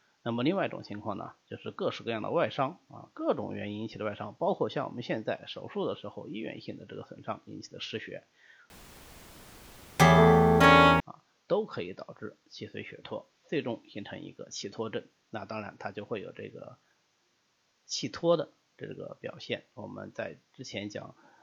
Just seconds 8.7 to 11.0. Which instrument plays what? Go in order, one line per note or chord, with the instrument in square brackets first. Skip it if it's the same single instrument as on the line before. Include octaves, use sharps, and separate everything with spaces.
[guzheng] E2 G4 B5 [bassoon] A2
[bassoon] A3
[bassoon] D3 [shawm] C#4 [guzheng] A#4 C#5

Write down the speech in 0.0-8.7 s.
那么另外一种情况呢，就是各式各样的外伤啊，各种原因引起的外伤，包括像我们现在手术的时候医源性的这个损伤引起的失血，